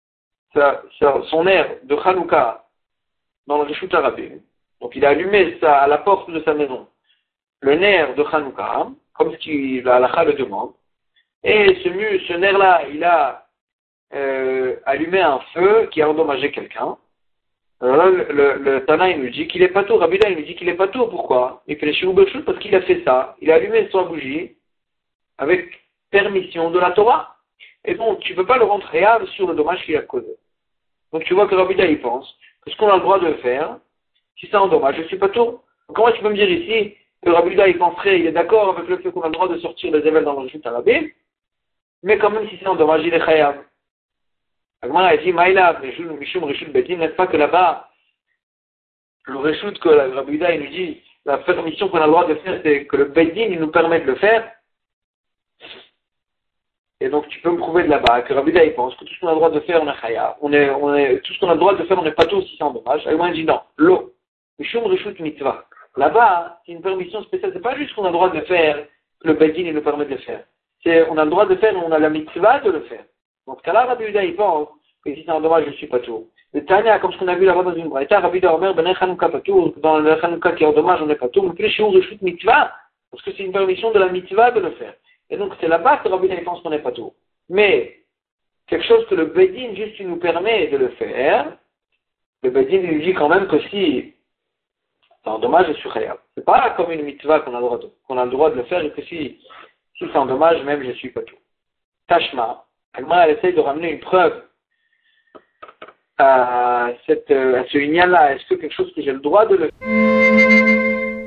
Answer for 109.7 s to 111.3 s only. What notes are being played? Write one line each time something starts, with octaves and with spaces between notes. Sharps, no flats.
A3 C5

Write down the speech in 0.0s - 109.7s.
son air de Chanukah dans le Rishut Arabim, donc il a allumé ça à la porte de sa maison, le nerf de Chanukah, comme qu'il la le demande, et ce, ce nerf-là, il a euh, allumé un feu qui a endommagé quelqu'un. Alors là, le, le, Tana, il nous dit qu'il est pas tout. Rabbi il nous dit qu'il est pas tout. Pourquoi? Il fait les parce qu'il a fait ça. Il a allumé son bougie avec permission de la Torah. Et donc, tu ne peux pas le rendre réel sur le dommage qu'il a causé. Donc, tu vois que Rabbi il pense ce qu'on a le droit de faire, si ça endommage, je suis pas tout. Comment tu peux me dire ici que Rabbi il penserait, il est d'accord avec le fait qu'on a le droit de sortir les événements dans le chute arabie, mais quand même si c'est endommage, il est khayab. Agmar a dit, Maïla, Mishum Rishut Betin, n'est-ce pas que là-bas, le Rishut que Rabbi il nous dit, la permission qu'on a le droit de faire, c'est que le Bedin, nous permet de le faire. Et donc, tu peux me prouver de là-bas que Rabbi il pense que tout ce qu'on a le droit de faire, on est khayab. On est, on est, tout ce qu'on a le droit de faire, on n'est pas tous si c'est endommage. Agmar dit non, l'eau. Mishum Rishut Mitzvah. Là-bas, c'est une permission spéciale. C'est pas juste qu'on a le droit de faire, que le Bedin, nous permet de le faire. C'est, on a le droit de faire, on a la mitzvah de le faire. Donc, cas-là, Rabbi Uda, il pense que si c'est un dommage, je suis pas tout. Le Tanya, comme ce qu'on a vu là-bas dans une braïta, Rabbi Uda Omer, ben Chanukah patour, dans le Chanukah qui est en dommage, on est pas tout, mais plus chute mitzvah, parce que c'est une permission de la mitzvah de le faire. Et donc, c'est là-bas que Rabbi pense qu'on est pas tout. Mais, quelque chose que le Bedin, juste, nous permet de le faire, le Bedin, lui dit quand même que si c'est un dommage, je suis réel. C'est pas comme une mitzvah qu'on a, le droit de, le faire et que si Si c'est en dommage, même je suis pas tout. Tashma, Agmara, elle essaye de ramener une preuve à, cette, à ce là Est-ce que quelque chose que j'ai le droit de le